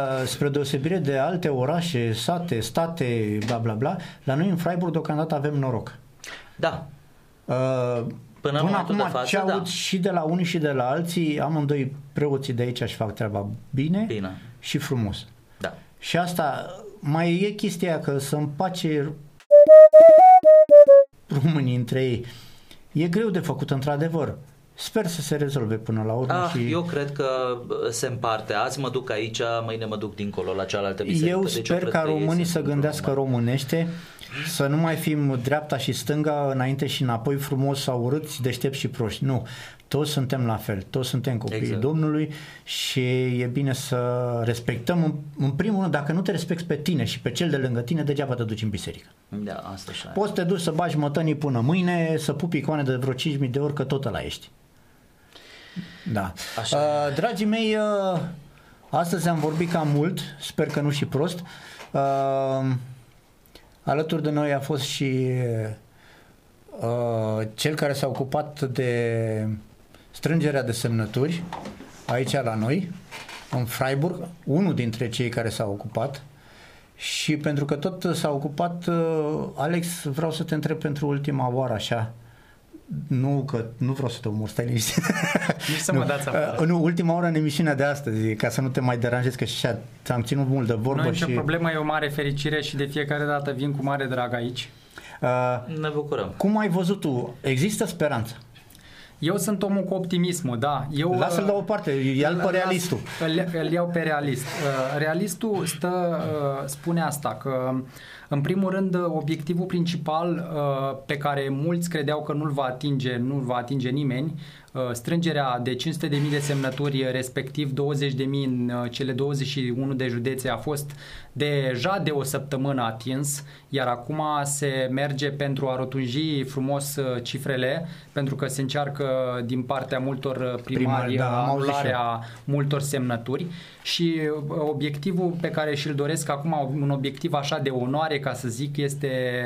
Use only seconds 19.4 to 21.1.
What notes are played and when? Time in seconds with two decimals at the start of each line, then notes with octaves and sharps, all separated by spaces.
19.51 D5
19.68 D#5
19.93 D#5
20.02 E5
20.10 D#5
20.19 F#5
20.44 D#5
20.70 D5
20.88 C#5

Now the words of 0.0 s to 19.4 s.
spre deosebire de alte orașe, sate, state, bla bla bla, la noi în Freiburg deocamdată avem noroc. Da, Uh, Până în Până momentul acum de față, ce aud da. și de la unii și de la alții, amândoi preoții de aici își fac treaba bine, Bine. și frumos. da. Și asta, mai e chestia aia că să împace